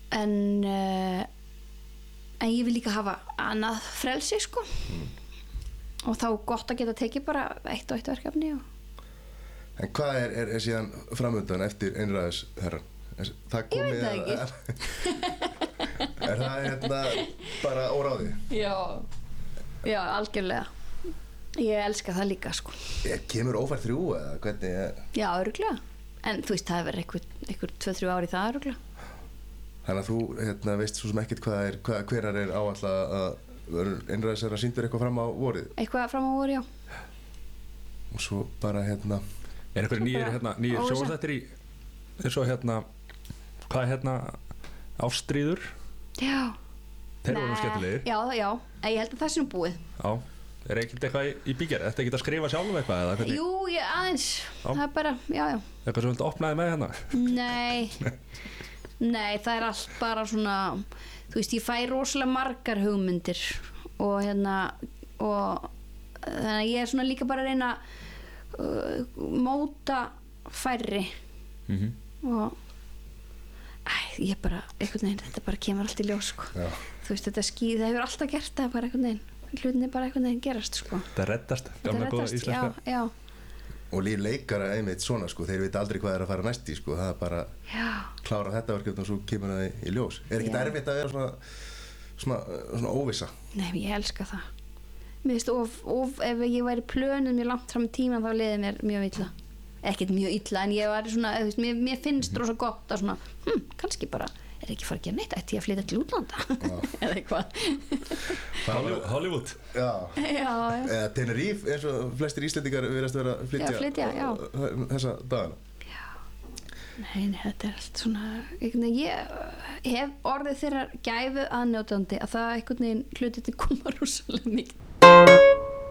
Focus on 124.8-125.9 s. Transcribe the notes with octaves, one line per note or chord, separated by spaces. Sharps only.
F3 C5
C#5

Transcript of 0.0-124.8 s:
en uh, en ég vil líka hafa annað frelsi sko. Mm. og þá gott að geta tekið bara eitt og eitt verkefni og En hvað er, er, er síðan framöndan eftir einræðis herran? Er, það Ég veit komið það að- Er það hérna bara óráði? já, já, algjörlega. Ég elska það líka sko. Er, kemur ófært þrjú eða hvernig er, já, öruglega en þú veist, það hefur einhver, einhver 2-3 ári það öruglega Þannig að þú hérna, veist svo sem ekkert hvað er, hvað, hverjar er áall að einræðis herran síndur eitthvað fram á vorið? Eitthvað fram á voru, já. Og svo bara hérna er einhverju nýjir, hérna, nýjir Óvissa. sjónastættir í eins og hérna hvað er hérna ástríður Já. Þeir voru nú skemmtilegir. Já, já, en ég held að það sé nú búið. Já, er ekkert eitthvað í, í bígerð? Þetta ekki að skrifa sjálf eitthvað eða hvernig, Jú, ég aðeins. Já. Það er bara, já, já. Eitthvað sem viltu opnaði með hérna? Nei. Nei, það er allt bara svona Þú veist, ég fæ rosalega margar hugmyndir og hérna og þannig að ég er svona líka bara að reyna uh, móta færri. Mm og ég bara, einhvern veginn, þetta bara kemur allt í ljós sko. Já. þú veist, þetta skýð, það hefur alltaf gert það bara einhvern veginn, hlutinni bara einhvern veginn gerast sko. þetta reddast, gamla góða íslenska. já, já, og líf leikara einmitt svona sko, þeir veit aldrei hvað er að fara næst í sko, það er bara já, klára þetta verkefni og svo kemur það í, í ljós. Er ekkert erfitt að vera svona svona, svona óvissa? Nei, ég elska það. Mér finnst, of, of, ef ég væri plönum mjög langt fram í tíman þá liði mér mjög illa ekkert mjög illa, en ég var svona þú veist, mér, mér finnst rosa gott að svona hm, kannski bara, er ekki fara að gera neitt ætti ég að flytja til útlanda? Eða eitthvað. Hollywood, Hollywood. já. Já, já. Eða Tenerife eins og flestir Íslendingar verðast vera að flytja, Já, flytja, já. þessa dagana. Nei, nei, þetta er allt svona ég hef orðið þeirra gæfu aðnjótandi að það einhvern veginn hluti til koma rosalega mikið